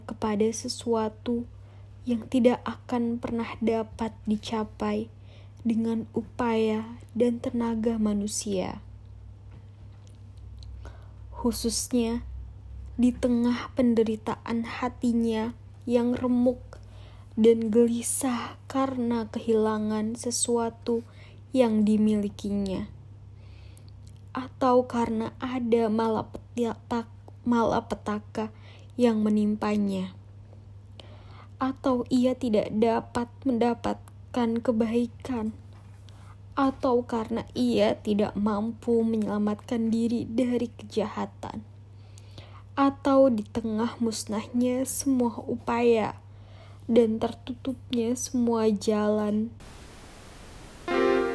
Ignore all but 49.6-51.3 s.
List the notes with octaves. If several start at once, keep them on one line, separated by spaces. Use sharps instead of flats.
C4 F4 G4 A#4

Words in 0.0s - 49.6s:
kepada sesuatu yang tidak akan pernah dapat dicapai dengan upaya dan tenaga manusia, khususnya di tengah penderitaan hatinya yang remuk dan gelisah karena kehilangan sesuatu yang dimilikinya, atau karena ada malapetaka yang menimpanya, atau ia tidak dapat mendapatkan kebaikan, atau karena ia tidak mampu menyelamatkan diri dari kejahatan, atau di tengah musnahnya semua upaya dan tertutupnya semua jalan